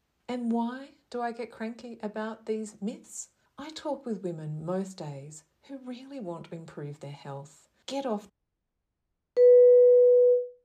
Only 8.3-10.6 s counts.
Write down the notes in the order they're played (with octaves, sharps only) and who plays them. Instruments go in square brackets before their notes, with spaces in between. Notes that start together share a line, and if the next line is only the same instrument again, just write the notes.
[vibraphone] B4